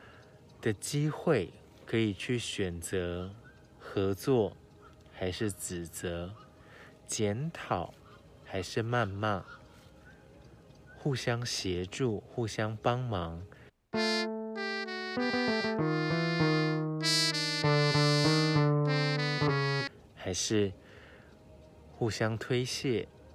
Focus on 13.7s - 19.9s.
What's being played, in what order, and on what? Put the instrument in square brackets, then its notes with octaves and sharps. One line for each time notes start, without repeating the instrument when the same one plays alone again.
[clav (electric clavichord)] A3 [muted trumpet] F4
[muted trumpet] G4
F#4
[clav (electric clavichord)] B3 [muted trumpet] G4
[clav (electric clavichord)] B3
A3
A3
[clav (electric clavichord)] D#3 [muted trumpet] F4
[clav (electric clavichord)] E3
D#3
[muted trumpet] E4
D4
[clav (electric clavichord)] D3 [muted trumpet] D4
[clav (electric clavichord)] D3
D#3
D3
[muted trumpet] C4
B3
[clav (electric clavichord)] D3
[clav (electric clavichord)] C#3 [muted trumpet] C#4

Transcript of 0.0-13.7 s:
的机会可以去选择合作，还是指责、检讨，还是谩骂，互相协助、互相帮忙，